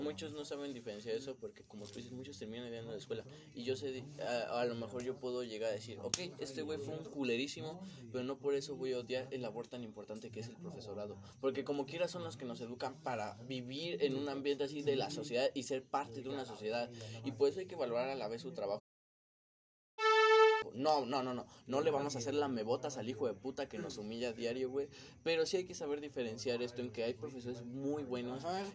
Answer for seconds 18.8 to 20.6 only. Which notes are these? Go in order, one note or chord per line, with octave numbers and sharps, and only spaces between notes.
A4